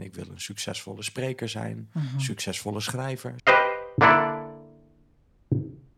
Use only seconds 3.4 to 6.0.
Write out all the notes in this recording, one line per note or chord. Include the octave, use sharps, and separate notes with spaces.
G4 B4 C5 D#5 F5
D3 A#3 D4 E4 A4 D5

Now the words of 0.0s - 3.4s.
Ik wil een succesvolle spreker zijn. Succesvolle schrijver.